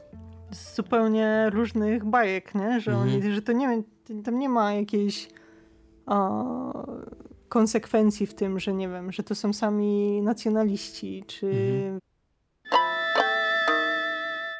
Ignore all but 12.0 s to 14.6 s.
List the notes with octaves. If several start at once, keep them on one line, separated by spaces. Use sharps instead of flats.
F3 C#5 E5 B5 A6
A3 D5 G5
D#3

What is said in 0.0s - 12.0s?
z zupełnie różnych bajek, nie? Że Mhm. oni, że to nie tam nie ma jakiejś a, konsekwencji w tym, że nie wiem, że to są sami nacjonaliści, czy Mhm.